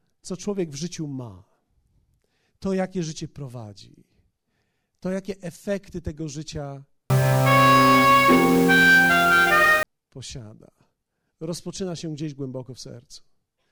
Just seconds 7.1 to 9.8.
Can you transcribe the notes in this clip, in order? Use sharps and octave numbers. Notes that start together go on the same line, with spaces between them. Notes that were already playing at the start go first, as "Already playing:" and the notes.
Already playing: C3 G3 C4 G4
C#5
F3 C4 G4 A#4
G5
F5
G5
F5
D#5